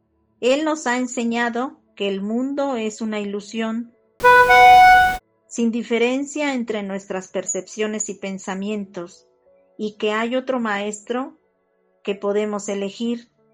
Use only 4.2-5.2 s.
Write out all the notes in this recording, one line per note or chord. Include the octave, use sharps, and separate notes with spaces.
B4
F#5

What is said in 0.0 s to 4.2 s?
Él nos ha enseñado que el mundo es una ilusión,